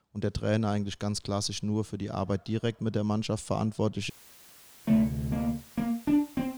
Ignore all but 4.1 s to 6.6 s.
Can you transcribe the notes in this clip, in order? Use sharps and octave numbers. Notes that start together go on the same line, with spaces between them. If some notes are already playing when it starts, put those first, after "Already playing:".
D2 C3 A3
A#3
A#3
D4
C4